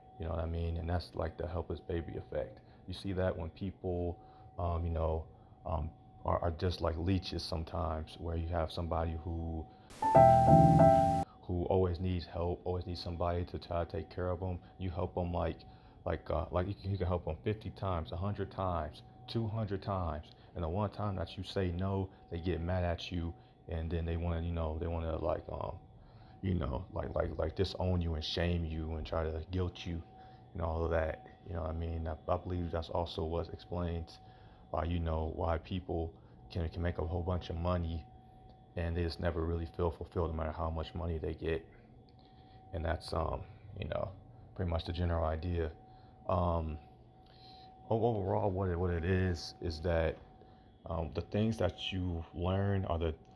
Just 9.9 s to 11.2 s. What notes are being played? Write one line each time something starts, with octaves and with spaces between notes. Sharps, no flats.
A5
E1 E5 G5
D2 C#3 E3 E5 G5
F#2 E5 G5